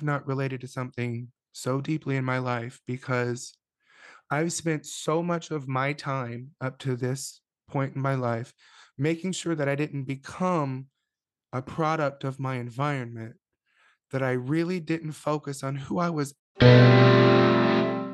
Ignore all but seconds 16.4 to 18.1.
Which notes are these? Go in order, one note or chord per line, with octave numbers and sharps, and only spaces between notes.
B2 F3 G3 A3 C4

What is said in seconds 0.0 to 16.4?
not related to something so deeply in my life because I've spent so much of my time up to this point in my life making sure that I didn't become a product of my environment, that I really didn't focus on who I was